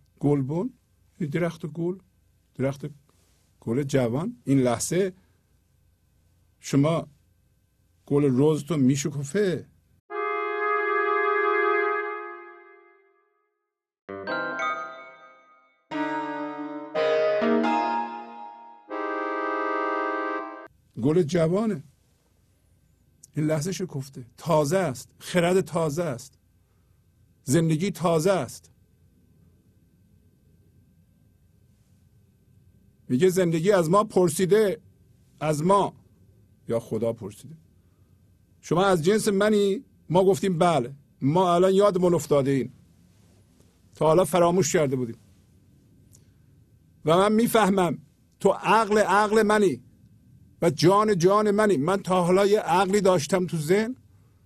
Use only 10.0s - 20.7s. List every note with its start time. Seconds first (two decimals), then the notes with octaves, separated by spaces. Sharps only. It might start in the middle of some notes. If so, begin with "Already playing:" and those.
10.11 F4 G4 G#4
14.09 G2
14.27 E3 C4 D#4 F6 G6
14.59 E5 G5 D#6 C#7
15.91 D3 D4 D#4
16.95 C#3 B3 C4 A#4 D#5
17.42 A#3 D#4 G#4 E5
17.63 F4 F5 G#5 A#5 D#6 E7
18.90 D#4 E4 G4 G#4 C5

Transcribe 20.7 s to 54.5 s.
گل جوانه. این لحظه شکفته. تازه است خرد تازه است. زندگی تازه است. میگه زندگی از ما پرسیده از ما. یا خدا پرسیده. شما از جنس منی؟ ما گفتیم بله. ما الان یادمون افتاده این. تا حالا فراموش کرده بودیم. و من می‌فهمم تو عقل عقل منی. و جان جان منی. من تا حالا یه عقلی داشتم تو ذهن.